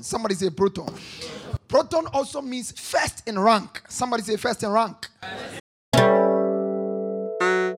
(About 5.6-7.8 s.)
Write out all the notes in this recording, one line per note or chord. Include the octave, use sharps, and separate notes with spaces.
G3 C#4 A4 B4 E5
F#3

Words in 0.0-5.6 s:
Somebody say proton. Proton also means first in rank. Somebody say first in rank.